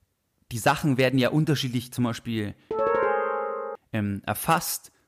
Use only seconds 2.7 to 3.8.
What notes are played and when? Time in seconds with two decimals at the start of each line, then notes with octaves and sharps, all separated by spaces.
2.71 A4
2.79 C#5
2.87 A#4
2.95 C5
3.03 G#4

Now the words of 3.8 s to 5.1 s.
ähm, erfasst,